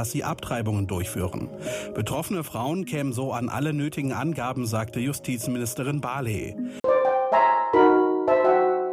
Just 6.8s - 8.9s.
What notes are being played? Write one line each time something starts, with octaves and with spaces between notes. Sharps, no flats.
C5 D5
G5
C#5 E5 G#5 A#5 C6
D#4 F#4 A#4 B5
C5 E5 A5
F#4 E5 F#5 G5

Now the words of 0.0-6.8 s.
dass sie Abtreibungen durchführen. Betroffene Frauen kämen so an alle nötigen Angaben, sagte Justizministerin Barley.